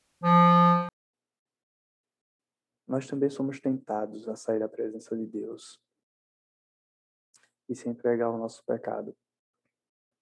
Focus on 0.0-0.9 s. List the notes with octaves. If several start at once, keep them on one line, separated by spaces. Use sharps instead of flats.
F3